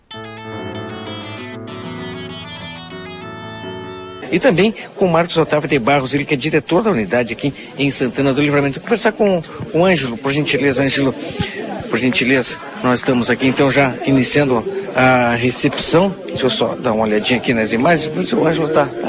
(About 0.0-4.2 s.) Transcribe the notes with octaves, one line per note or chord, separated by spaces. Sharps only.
A2 A4
G#4
A4
A2
G#2
F#2
G#2
A2 A4
A2 F#4
G#2 E4
A2 D4
B2 A3
A2
F#2 D3
E2 E3
F#2 B3
C#4
F#2 C#4
D4
E4
E2 D4
F#4
F#2 F#4
G#4
A2 A4
A2
F#2
F#2